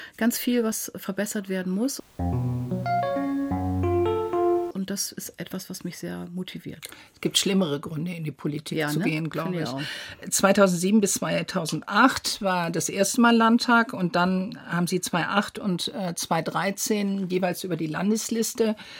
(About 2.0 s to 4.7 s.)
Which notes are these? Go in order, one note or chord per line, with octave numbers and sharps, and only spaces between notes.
F2
B2
F#3
F5
C#5
C#4
F#2
F4
A4
F4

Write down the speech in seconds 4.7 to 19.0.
Und das ist etwas, was mich sehr motiviert. Es gibt schlimmere Gründe, in die Politik ja, zu ne? gehen, glaube ich. 2007 bis 2008 war das erste Mal Landtag und dann haben Sie 2008 und äh, 2013 jeweils über die Landesliste